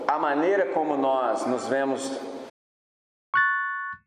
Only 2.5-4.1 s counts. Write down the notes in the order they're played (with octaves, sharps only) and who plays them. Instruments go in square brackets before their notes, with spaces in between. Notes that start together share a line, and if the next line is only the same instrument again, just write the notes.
[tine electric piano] C#6 F#6 A6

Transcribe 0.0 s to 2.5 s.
a maneira como nós nos vemos